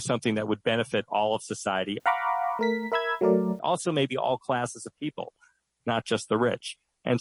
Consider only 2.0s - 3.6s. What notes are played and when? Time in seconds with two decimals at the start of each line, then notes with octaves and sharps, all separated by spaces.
2.06 F5 F#5 A#5 B5 C#6 D6
2.59 A3 A#4 B6
2.92 A#4 E5 B5 E6 G#6
3.21 F#3 A3 A#4 D5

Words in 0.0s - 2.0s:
something that would benefit all of society,